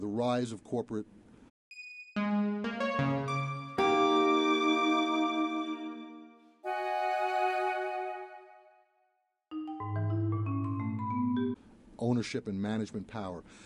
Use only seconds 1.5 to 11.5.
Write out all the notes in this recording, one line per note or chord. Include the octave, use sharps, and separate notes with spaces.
D#7
G#3
A#3
C#5
C#3
D6
A#3 D#4 G4 D6
F#4 D#5 F#5 G#5
D#4
G5
G#2
E3
E4
A#2
C#4
C6
A3
B5
B3
G4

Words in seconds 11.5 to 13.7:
ownership and management power.